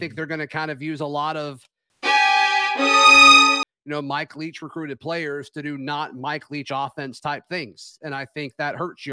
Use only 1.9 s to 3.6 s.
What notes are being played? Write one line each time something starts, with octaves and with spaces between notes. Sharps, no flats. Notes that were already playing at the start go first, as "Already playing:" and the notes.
G4 G#5
C#4 G4 A4 D#6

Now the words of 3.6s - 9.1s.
you know, Mike Leach recruited players to do not Mike Leach offense type things, and I think that hurts you.